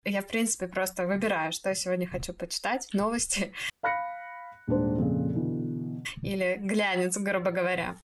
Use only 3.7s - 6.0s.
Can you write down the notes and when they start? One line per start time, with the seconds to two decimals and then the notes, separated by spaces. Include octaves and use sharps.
3.83 F5 B5 F#6 A#6 C#7
4.67 D#1 G#2 D4 C5
4.98 F2 A#2 C#3
5.34 B2 D3 E3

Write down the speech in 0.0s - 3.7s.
Я, в принципе, просто выбираю, что я сегодня хочу почитать, новости